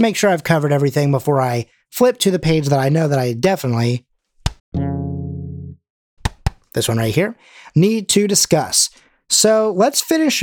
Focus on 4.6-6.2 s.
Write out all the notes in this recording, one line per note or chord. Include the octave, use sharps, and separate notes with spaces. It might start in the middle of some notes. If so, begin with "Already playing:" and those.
F2 C#3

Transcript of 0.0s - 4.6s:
make sure I've covered everything before I flip to the page that I know that I definitely,